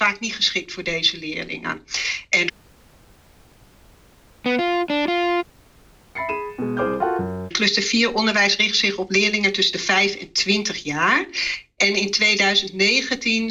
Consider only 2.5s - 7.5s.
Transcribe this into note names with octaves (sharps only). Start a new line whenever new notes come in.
B3
F4
D4
F4
E5 B5 A6 C7 C#7
G#4 B5 D#7 E7
B2 G#3
C2 G#4 C5 D6 F6 G6
F4 F#4 A4 A#4 F#5
F#2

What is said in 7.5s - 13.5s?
cluster 4 onderwijs richt zich op leerlingen tussen de 5 en 20 jaar. En in 2019